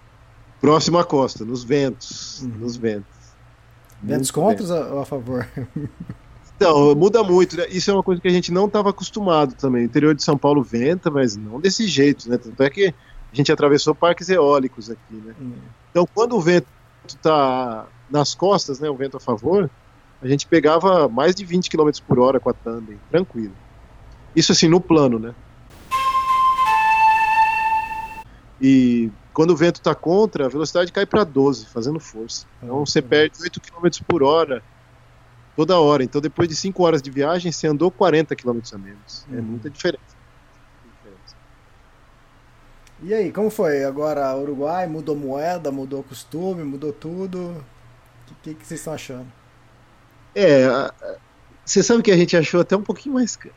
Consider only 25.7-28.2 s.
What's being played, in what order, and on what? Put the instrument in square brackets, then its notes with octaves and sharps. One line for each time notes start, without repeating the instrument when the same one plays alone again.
[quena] C6
C6
C6
A5